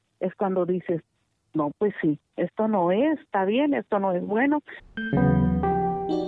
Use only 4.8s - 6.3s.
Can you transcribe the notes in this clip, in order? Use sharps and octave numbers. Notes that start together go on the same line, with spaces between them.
A3 G6
D#2 C#3 E3 F#3 B3
F3 G4
D#4 F#4 D5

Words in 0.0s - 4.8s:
es cuando dices, no, pues sí, esto no es, está bien, esto no es bueno,